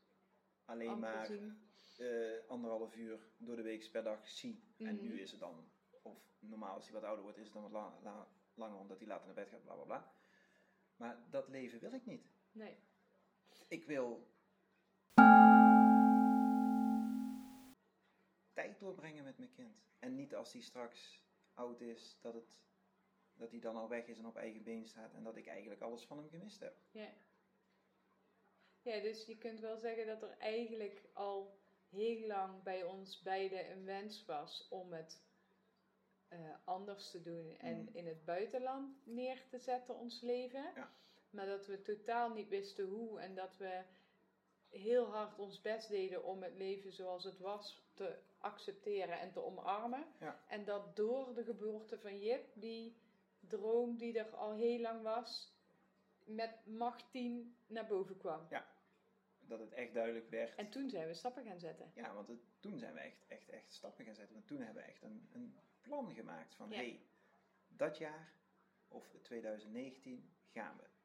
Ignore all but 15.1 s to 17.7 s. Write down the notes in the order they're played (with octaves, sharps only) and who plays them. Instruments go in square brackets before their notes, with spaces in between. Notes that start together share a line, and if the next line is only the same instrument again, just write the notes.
[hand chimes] A3 C4 G5 G#5 F6